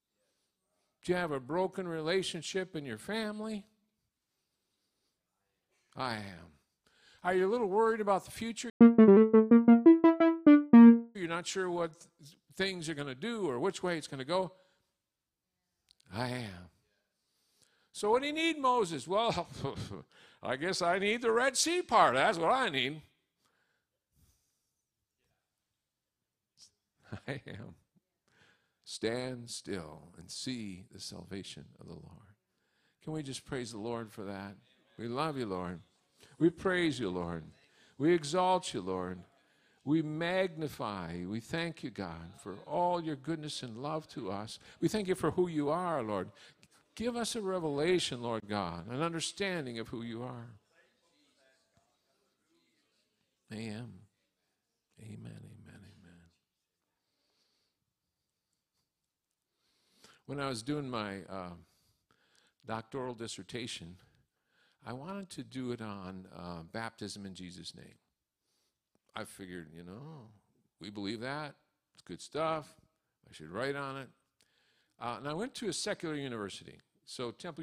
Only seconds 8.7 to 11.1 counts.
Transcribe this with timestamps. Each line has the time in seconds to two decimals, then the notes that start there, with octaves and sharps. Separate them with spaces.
8.81 A#3
8.98 A3
9.08 G3
9.17 A3
9.33 A3
9.51 A#3
9.68 A#3
9.86 E4
10.04 E4
10.20 E4
10.47 D4
10.73 A#3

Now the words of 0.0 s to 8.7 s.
Do you have a broken relationship in your family? I am. Are you a little worried about the future?